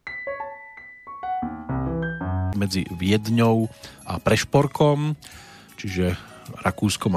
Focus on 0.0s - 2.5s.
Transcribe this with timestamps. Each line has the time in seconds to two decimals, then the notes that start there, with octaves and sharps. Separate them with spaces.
0.07 B6
0.27 C#5
0.40 A5
0.77 B6
1.07 C#6
1.23 F#5
1.42 D#2
1.69 C2
1.86 E3
2.02 G6
2.21 F#2